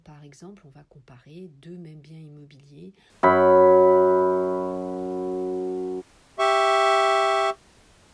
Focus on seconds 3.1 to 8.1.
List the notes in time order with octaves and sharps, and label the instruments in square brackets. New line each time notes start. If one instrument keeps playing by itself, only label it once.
[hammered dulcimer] F#2 B5
[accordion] G4 E5 C#6